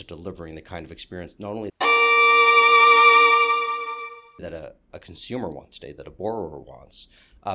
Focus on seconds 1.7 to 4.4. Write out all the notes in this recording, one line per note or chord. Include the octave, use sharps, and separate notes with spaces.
A#4 D6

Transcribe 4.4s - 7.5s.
that a, a consumer wants today, that a borrower wants, uh,